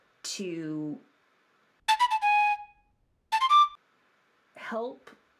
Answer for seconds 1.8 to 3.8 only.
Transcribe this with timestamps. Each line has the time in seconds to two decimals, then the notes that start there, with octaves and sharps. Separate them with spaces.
1.88 A5
2.00 B5
2.11 A5
2.22 G#5
3.32 A5
3.41 C6
3.50 D6